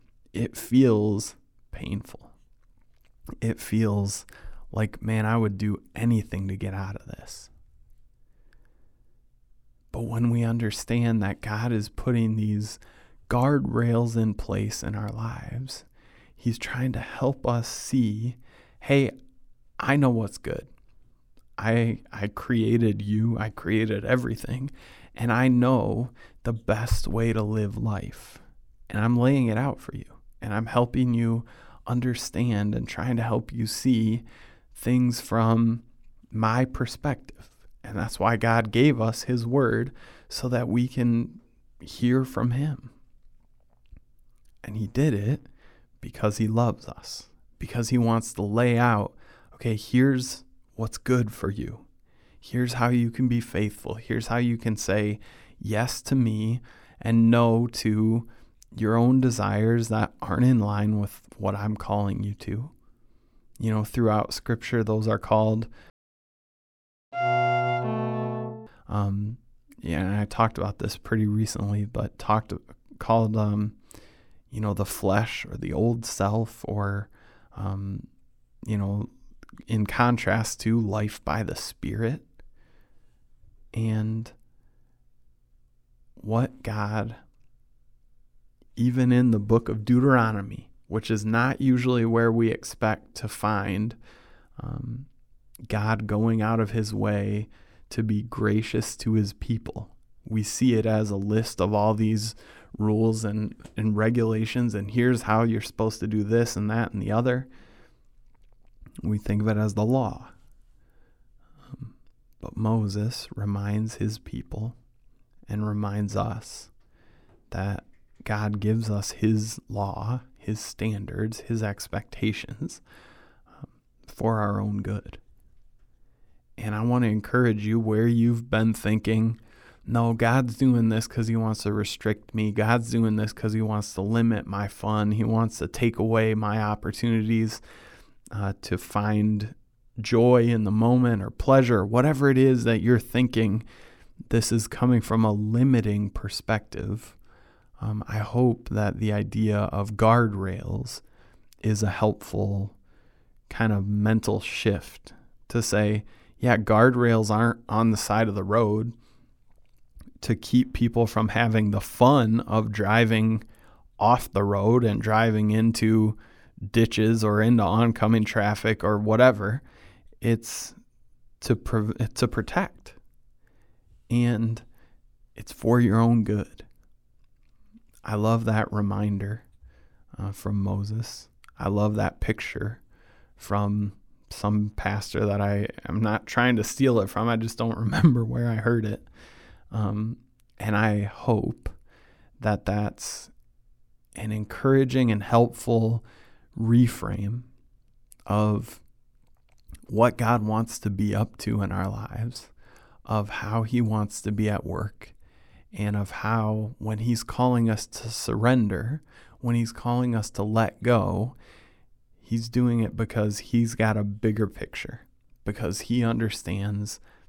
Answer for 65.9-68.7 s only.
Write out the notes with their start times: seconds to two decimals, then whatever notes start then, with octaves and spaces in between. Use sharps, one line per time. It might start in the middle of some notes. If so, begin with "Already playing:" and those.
67.14 B2 F5
67.86 A3